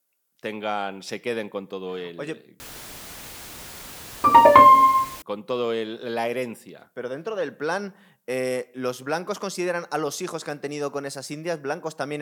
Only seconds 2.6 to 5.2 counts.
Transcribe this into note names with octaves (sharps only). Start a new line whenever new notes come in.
D6
A#5
D5
C6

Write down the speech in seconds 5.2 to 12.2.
con todo el- la herencia. Pero dentro del plan, eh, los blancos consideran a los hijos que han tenido con esas indias blancos también